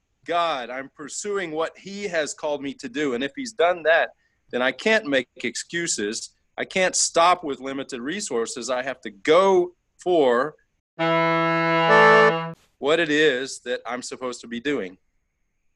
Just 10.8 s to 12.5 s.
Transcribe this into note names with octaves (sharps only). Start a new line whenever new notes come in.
E3
A3 A4 D5